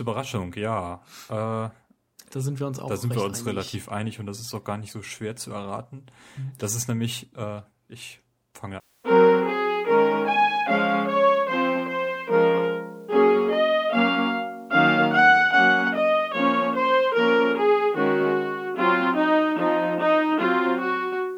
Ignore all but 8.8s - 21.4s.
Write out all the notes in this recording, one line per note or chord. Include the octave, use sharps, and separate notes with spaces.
F#3 C4 A#4
G#4
D#3 G#3 C#4 A#4
G#5
F3 G#3 C#4 F5
C#5
F3 C4 C5
C5
F3 G#3 C#4 A#4
F#3 A#3 C#4 G#4
D#5
F#3 A#3 C#4 F5
D#3 F#3 A#3 C#4 F5
F#5
F#3 A#3 C#4 F#5
D#5
F3 A#3 C#4 C#5
C5
F3 A#3 C#4 A#4
G#4
D#3 G#3 C#4 F#4
F#3 C4 F4
D#4
F3 C4 D#4
D#4
F#3 C4 F4
F#4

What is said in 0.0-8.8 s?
Überraschung, ja. Äh, da sind wir uns auch Da sind wir uns einig. relativ einig und das ist auch gar nicht so schwer zu erraten. Mhm. Das ist nämlich, äh, ich fange